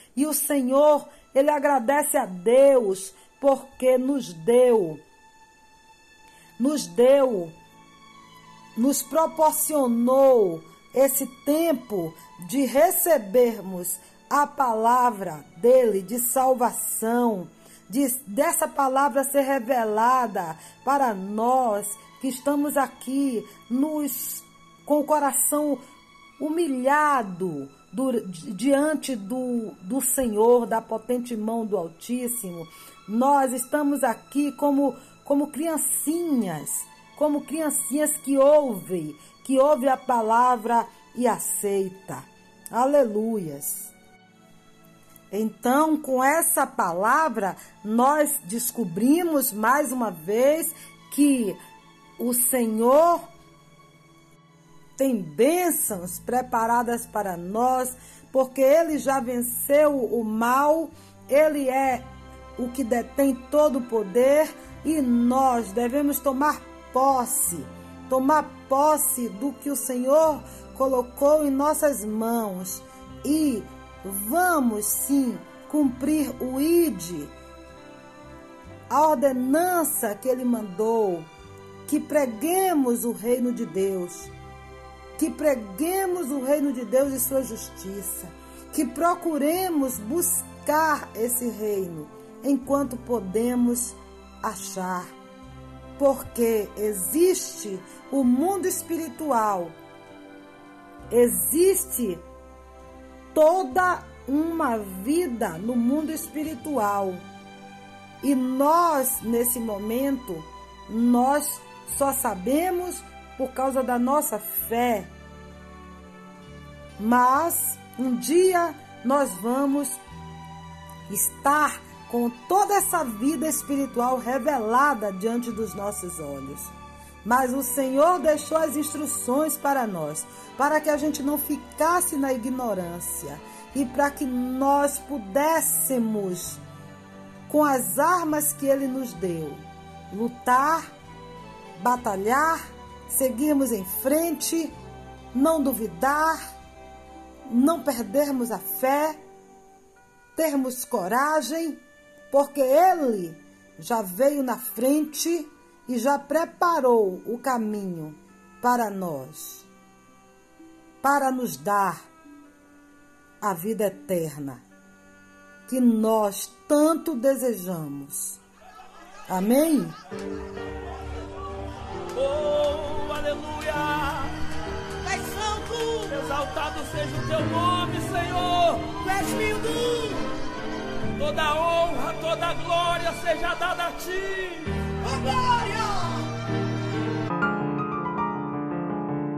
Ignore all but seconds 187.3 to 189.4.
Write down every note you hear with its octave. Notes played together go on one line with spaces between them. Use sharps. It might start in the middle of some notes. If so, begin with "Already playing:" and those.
Already playing: D3 F3 G#5 B5 D#6
G#3 D6 F6
D3
D3 D#6
D6
F3
B5
G#3 A#5 D6
D3
D3
F3
G#3
D3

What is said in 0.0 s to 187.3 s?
E o Senhor, ele agradece a Deus porque nos deu, nos deu, nos proporcionou esse tempo de recebermos a palavra dele de salvação, de, dessa palavra ser revelada para nós que estamos aqui nos com o coração humilhado do, diante do, do Senhor, da potente mão do Altíssimo. Nós estamos aqui como, como criancinhas, como criancinhas que ouvem, que ouvem a palavra e aceita. Aleluias. Então, com essa palavra, nós descobrimos mais uma vez que o Senhor tem bênçãos preparadas para nós, porque Ele já venceu o mal, Ele é o que detém todo o poder e nós devemos tomar posse, tomar posse do que o Senhor colocou em nossas mãos. E vamos sim cumprir o ID, a ordenança que Ele mandou, que preguemos o reino de Deus que preguemos o reino de Deus e sua justiça, que procuremos buscar esse reino enquanto podemos achar. Porque existe o mundo espiritual, existe toda uma vida no mundo espiritual. E nós, nesse momento, nós só sabemos por causa da nossa fé. Mas um dia nós vamos estar com toda essa vida espiritual revelada diante dos nossos olhos. Mas o Senhor deixou as instruções para nós, para que a gente não ficasse na ignorância e para que nós pudéssemos, com as armas que Ele nos deu, lutar, batalhar seguirmos em frente, não duvidar, não perdermos a fé, termos coragem, porque Ele já veio na frente e já preparou o caminho para nós, para nos dar a vida eterna que nós tanto desejamos. Amém? Oh, aleluia! És santo! Exaltado seja o teu nome, Senhor! Tu és lindo! Toda honra, toda glória seja dada a ti! Oh, glória!